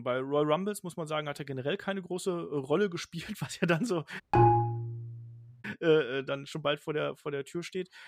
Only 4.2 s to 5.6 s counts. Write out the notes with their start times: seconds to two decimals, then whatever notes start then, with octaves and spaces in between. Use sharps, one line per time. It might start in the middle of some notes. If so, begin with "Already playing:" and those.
4.33 A#2 D4 F4 G#5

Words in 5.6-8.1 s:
äh, äh, dann schon bald vor der vor der Tür steht,